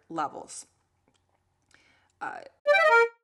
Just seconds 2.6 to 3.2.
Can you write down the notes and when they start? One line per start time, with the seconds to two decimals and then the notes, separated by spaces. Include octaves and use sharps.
2.67 D5
2.73 G5
2.78 E5
2.84 D#5
2.89 A#4